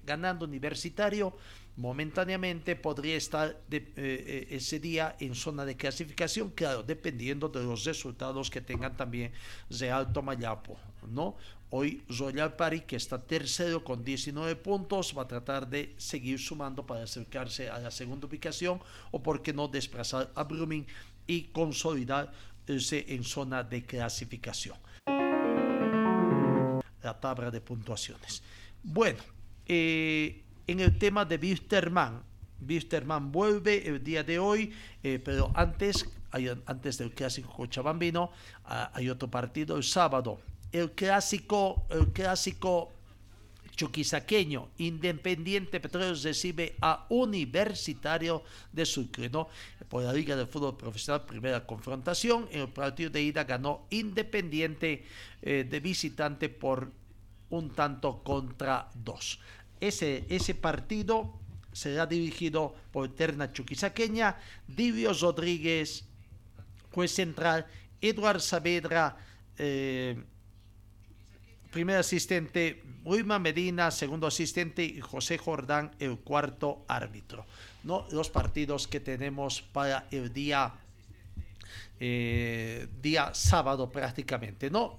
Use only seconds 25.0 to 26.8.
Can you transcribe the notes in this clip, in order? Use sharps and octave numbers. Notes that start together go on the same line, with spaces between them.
C#4
F4
D#4
A#3
C4
C4
A3
A3
F#3
F3
C#3
C3
C3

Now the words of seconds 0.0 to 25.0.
Ganando Universitario, momentáneamente podría estar eh, eh, ese día en zona de clasificación, claro, dependiendo de los resultados que tengan también de Alto Mayapo, ¿no? Hoy Royal Party, que está tercero con 19 puntos, va a tratar de seguir sumando para acercarse a la segunda ubicación o, por qué no, desplazar a Blooming y consolidarse en zona de clasificación.